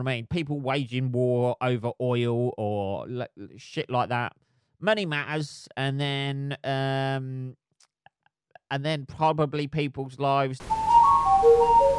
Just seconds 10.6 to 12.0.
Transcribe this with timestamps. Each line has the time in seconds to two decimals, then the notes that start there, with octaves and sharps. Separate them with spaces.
10.70 A5
10.89 A#5
11.03 C#6
11.25 G5
11.43 A#4
11.60 A#5
11.80 C#5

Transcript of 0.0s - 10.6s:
mean people waging war over oil or l- shit like that money matters and then um and then probably people's lives